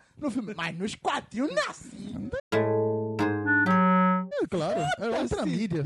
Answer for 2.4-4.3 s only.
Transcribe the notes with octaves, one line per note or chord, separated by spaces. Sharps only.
A2 G#3 A3
G#2 G#4 C5
D4
F#3 G4 C#5